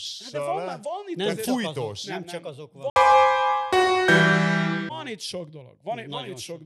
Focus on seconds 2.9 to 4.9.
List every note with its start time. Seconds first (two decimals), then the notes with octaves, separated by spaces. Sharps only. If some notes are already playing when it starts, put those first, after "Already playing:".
2.96 C5 G#5 B5 D6
3.73 F#4 F#5
4.08 E3 G3 G6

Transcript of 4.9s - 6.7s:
Van itt sok dolog. Van, itt- van Nagyon itt sok sok.